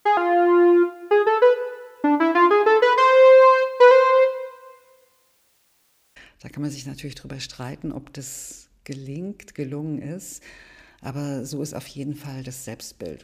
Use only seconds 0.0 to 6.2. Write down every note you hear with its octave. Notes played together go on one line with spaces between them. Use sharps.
G#4
F4
G#4
A4
B4
D4
E4
F4
G#4
A4
B4
C5
B4
C5